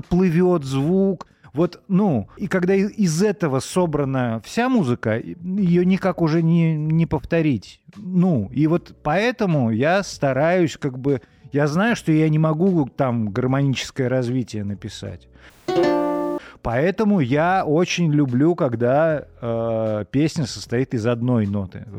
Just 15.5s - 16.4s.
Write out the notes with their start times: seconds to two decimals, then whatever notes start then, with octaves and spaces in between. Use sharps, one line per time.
15.68 F#4
15.76 F3
15.83 D4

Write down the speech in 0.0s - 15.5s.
плывет звук, вот, ну, и когда из этого собрана вся музыка, ее никак уже не, не повторить. Ну, и вот поэтому я стараюсь как бы... Я знаю, что я не могу там гармоническое развитие написать.